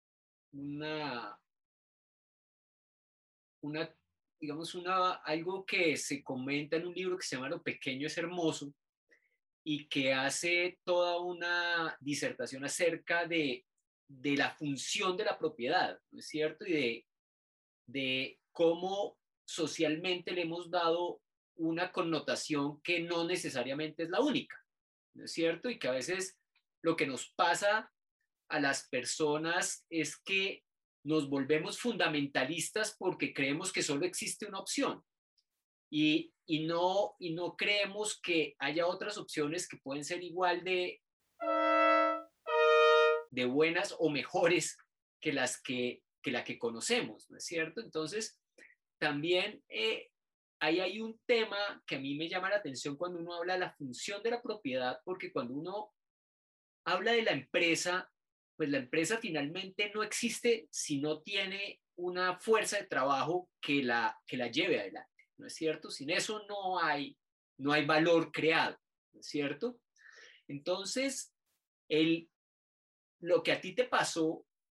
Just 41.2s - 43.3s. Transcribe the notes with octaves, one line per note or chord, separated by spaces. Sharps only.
D#4 C#5 E5
A#4 D#5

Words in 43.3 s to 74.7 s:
buenas o mejores que las que, que la que conocemos, ¿no es cierto? Entonces, también eh, ahí hay un tema que a mí me llama la atención cuando uno habla de la función de la propiedad, porque cuando uno habla de la empresa, pues la empresa finalmente no existe si no tiene una fuerza de trabajo que la, que la lleve adelante, ¿no es cierto? Sin eso no hay, no hay valor creado, ¿no es cierto? Entonces, el, lo que a ti te pasó